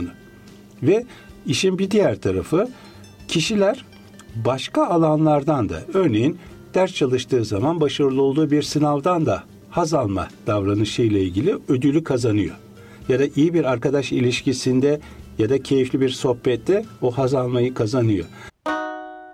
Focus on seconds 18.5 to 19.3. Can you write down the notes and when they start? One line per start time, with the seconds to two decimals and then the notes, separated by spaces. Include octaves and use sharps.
18.66 D#4 F#4